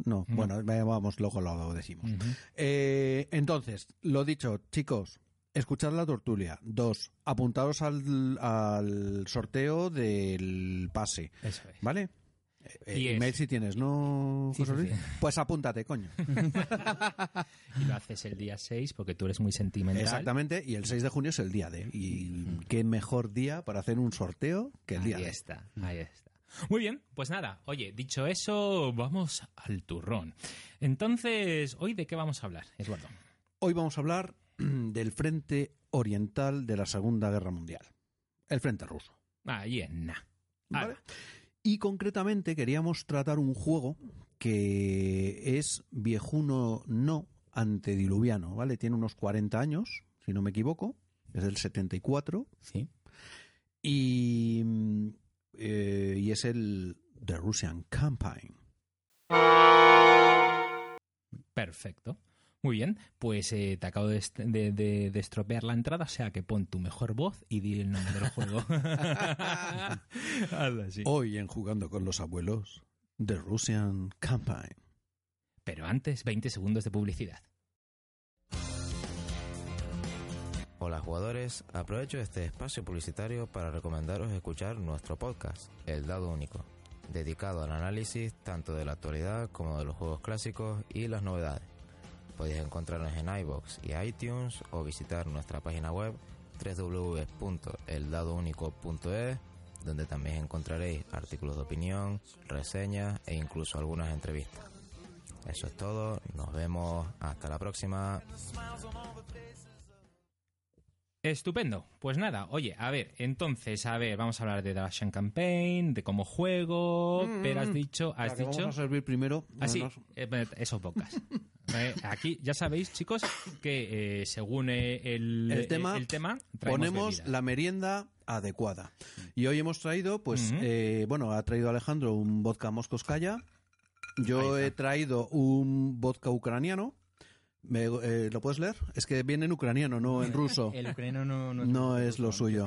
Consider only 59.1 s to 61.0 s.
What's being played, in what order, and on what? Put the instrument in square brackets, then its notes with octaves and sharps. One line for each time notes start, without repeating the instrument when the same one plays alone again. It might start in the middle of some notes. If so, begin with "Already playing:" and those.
[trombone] E3 [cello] F4 F#5 [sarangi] A#4